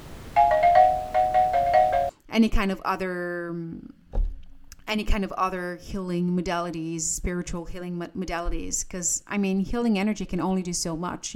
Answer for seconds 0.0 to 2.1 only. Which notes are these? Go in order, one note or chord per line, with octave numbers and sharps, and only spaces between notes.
F5 G#5
D#5
F5
D#5 F#5
D#5 F#5
D#5 F#5
C#5 F5
F5
D#5 F#5
C#5 F5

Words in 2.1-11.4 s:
any kind of other any kind of other healing modalities, spiritual healing modalities. Because I mean, healing energy can only do so much.